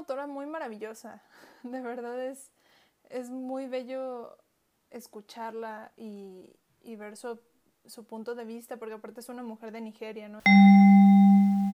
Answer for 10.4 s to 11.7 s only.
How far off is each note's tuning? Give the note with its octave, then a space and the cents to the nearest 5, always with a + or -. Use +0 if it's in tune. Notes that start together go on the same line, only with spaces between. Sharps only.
G3 +15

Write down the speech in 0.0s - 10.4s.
autora muy maravillosa, de verdad es, es muy bello escucharla y, y ver su, su, punto de vista, porque aparte es una mujer de Nigeria, ¿no?